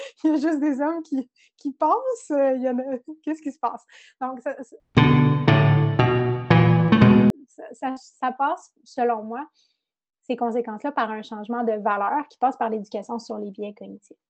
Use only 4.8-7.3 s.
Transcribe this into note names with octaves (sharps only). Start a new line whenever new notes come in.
B2 D3
A2 D3
B2
A#2 E3
A3
B2 G#3